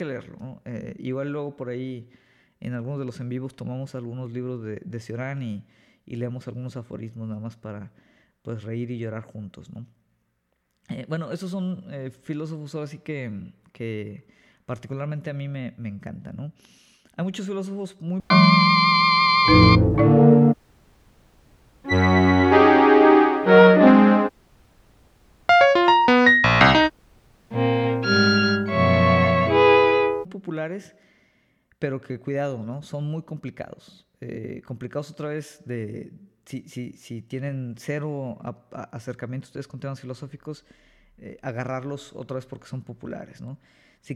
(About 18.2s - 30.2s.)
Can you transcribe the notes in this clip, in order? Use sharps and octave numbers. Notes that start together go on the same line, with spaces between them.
E3 F#3 G#3 C6 D6
A1 F2 D#4 B4
D3 A#3 E4 D5
F#2 C#4 F#4 B6
D#4 G4 G#4
F#3 A#4 D#5
G#3 C4 D4
F5
C#5
F4
A#5
B3
A#6
A#1
C2
D#4
A#2 A#3 C4
G#2 G3 F6 G#6
F#2 B2 F3 C#5 E5 C#6
E4 G#4 B4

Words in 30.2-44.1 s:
populares, pero que cuidado, ¿no? Son muy complicados. Eh, complicados otra vez de... Si, si, si tienen cero acercamiento ustedes con temas filosóficos, agarrarlos otra vez porque son populares, ¿no? Si